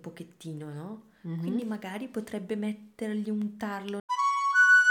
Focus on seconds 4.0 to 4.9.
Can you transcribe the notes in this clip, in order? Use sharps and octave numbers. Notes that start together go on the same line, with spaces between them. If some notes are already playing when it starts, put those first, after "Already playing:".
B5
C#6
F#6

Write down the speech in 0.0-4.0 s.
pochettino, no? Mm-hmm. Quindi magari potrebbe mettergli un tarlo